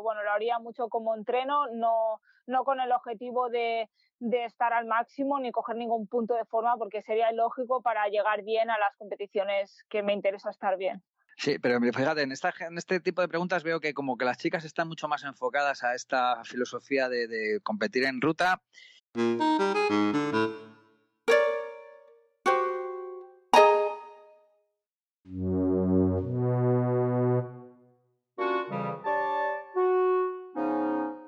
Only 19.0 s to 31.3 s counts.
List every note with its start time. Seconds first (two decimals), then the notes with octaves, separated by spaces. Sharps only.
19.17 A#2
19.40 D#4
19.59 G3
19.75 G#4
19.89 G#2
20.13 D3
20.32 A2
21.28 A#4 C#5 D5
22.46 F#4 G4 C5
23.53 G#4 D#5 G#5 A#5
25.27 F#2
26.20 B2
28.39 G3 A#3 C#4 D4 F4 F#4
28.70 F2 C#3 E3 G3
29.05 D4 G4 C#5 D5 A5
29.75 F#4
30.55 C#3 F3 B3 C#4 D#4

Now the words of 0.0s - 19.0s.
bueno, lo haría mucho como entreno, no, no con el objetivo de, de estar al máximo ni coger ningún punto de forma, porque sería ilógico para llegar bien a las competiciones que me interesa estar bien. Sí, pero fíjate, en, esta, en este tipo de preguntas veo que como que las chicas están mucho más enfocadas a esta filosofía de, de competir en ruta